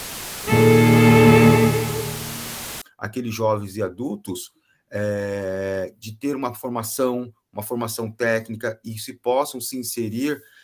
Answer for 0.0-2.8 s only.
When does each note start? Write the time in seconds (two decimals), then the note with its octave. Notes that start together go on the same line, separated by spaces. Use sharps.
0.46 D#2 A#2 G#4 A4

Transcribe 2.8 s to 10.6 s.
àqueles jovens e adultos é, de ter uma formação, uma formação técnica e se possam se inserir